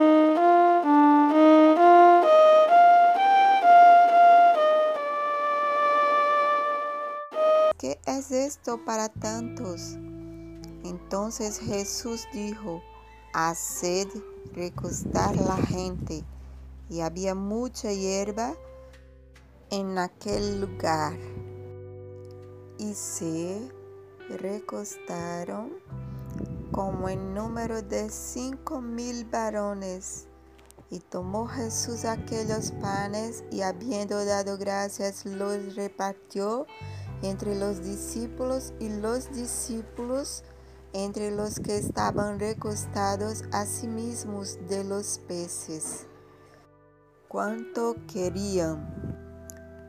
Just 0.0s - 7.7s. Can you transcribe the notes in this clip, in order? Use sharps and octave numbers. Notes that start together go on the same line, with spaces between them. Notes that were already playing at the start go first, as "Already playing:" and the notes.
Already playing: D#4
F4
D4
D#4
F4
D#5
F5
G5
F5
F5
D#5
D5
D#5